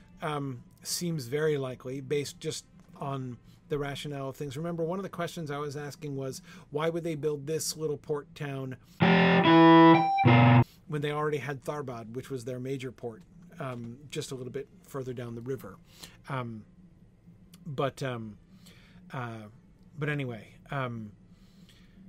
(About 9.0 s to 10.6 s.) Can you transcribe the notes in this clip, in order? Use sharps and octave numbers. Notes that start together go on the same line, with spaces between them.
F3 G4
E3 E4
G5
B2 F4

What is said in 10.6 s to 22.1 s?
when they already had Tharbad, which was their major port, um, just a little bit further down the river. Um, but um, uh, but anyway, um,